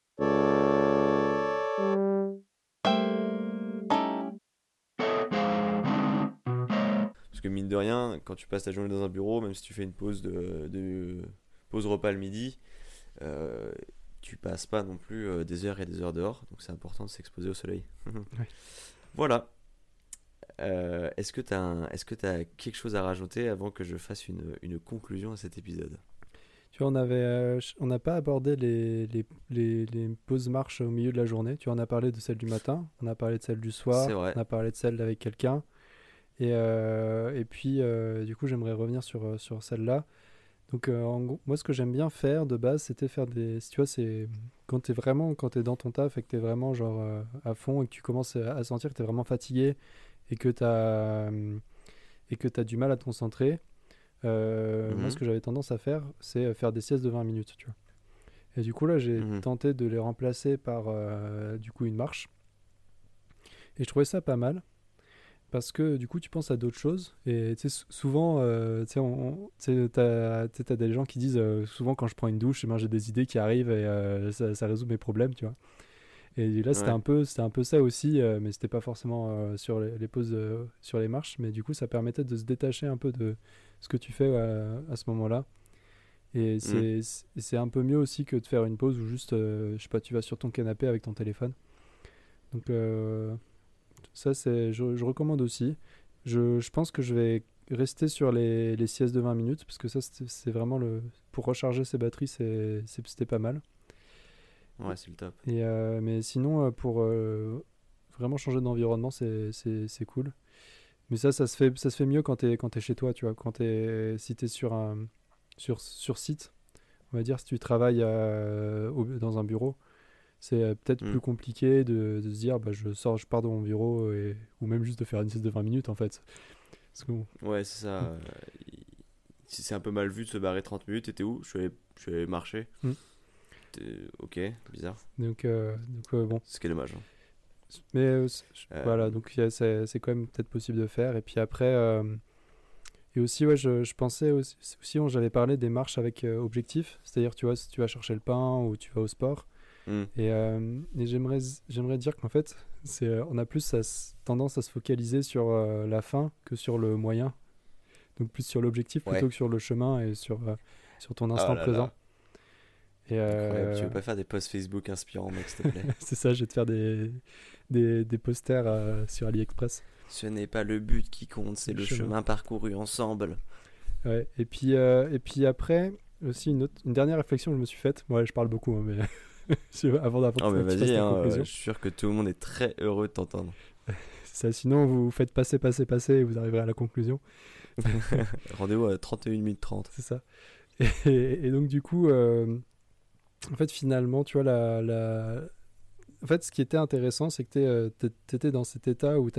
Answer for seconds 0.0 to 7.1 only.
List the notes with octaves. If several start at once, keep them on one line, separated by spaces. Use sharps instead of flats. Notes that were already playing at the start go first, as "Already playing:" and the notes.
C#2 A4 C#5 D5
G3
G3 A3 A#3 C5 E5 G5
C#4 D#4 E4 G4 A4
B3 A4 C#5 D#5 E5
F2 G#3 G#4 C5 F5
D3 G3 G#3 C4 D4 D#4
B2
G#3 A#3 C5 C#5 D#5